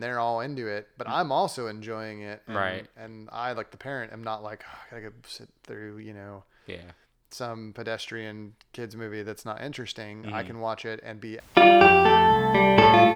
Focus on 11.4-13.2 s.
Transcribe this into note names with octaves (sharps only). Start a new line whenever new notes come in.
G3 F4
F2 G4
A3 A4
C2
G3
A2 A4
F4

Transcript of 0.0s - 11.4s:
they're all into it, but I'm also enjoying it. And, Right. And I, like the parent, am not like, oh, I gotta go sit through, you know, Yeah. some pedestrian kids movie that's not interesting. I can watch it and be